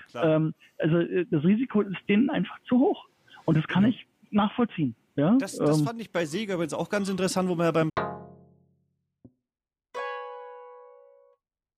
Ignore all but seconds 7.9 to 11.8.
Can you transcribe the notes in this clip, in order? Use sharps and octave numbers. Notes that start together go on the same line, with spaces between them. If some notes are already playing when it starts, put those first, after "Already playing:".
F#2 C#3 F3 G#3
B4 C#5 G#5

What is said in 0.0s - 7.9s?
Ähm, also äh, das Risiko ist denen einfach zu hoch. Und das kann mhm. ich nachvollziehen. Ja, das, das ähm, fand ich bei Sega übrigens auch ganz interessant, wo wir beim,